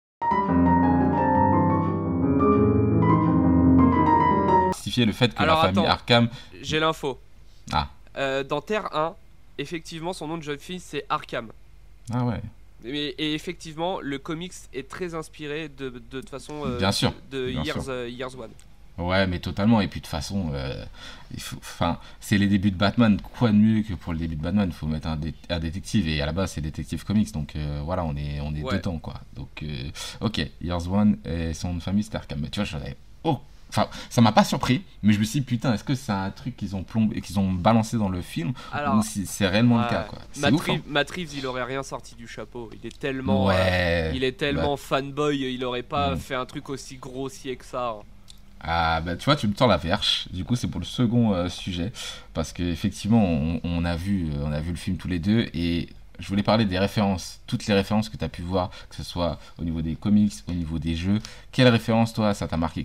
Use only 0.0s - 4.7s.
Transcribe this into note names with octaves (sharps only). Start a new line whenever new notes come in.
A#5
G3 B5
F2
F2 A#5
D3 G#5
G3 G#5
A#5
C4 A5
G2 A#5
E3 C6
E3 C#6
G3
F2
C#3
G#3 D6
A2
A2
E3
B5
D#3 C6
F2
F2
C3
A#3 C6
D#3 B5
A#5
D#3
B5
G3
F#3 A#5